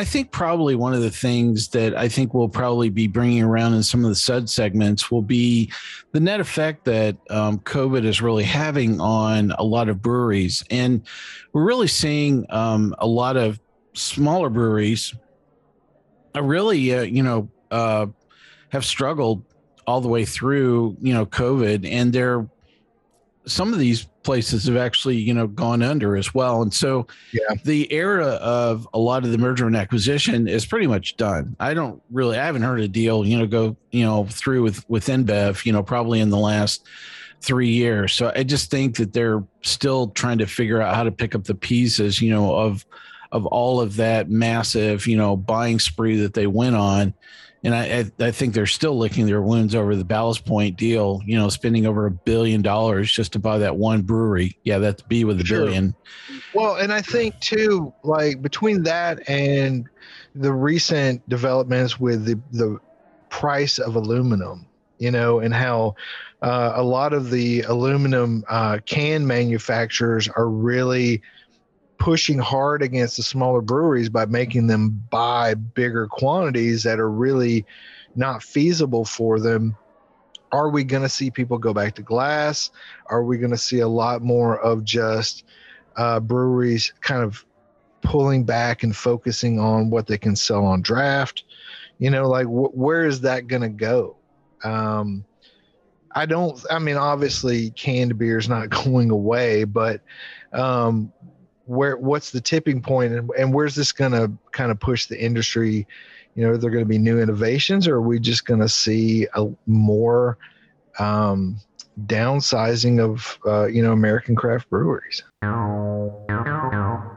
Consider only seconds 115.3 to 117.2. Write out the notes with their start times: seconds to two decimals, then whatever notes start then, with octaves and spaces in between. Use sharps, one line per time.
115.42 G#2
115.52 A#2
115.61 G#2
116.29 G#2
116.37 A#2
116.46 D3
116.55 D#3
116.63 C3
116.72 G#2
116.81 G2
116.89 A#2